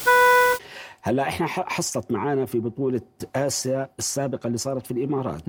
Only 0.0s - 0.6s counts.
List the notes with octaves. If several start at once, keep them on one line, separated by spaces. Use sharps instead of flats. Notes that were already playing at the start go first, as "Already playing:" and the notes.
B4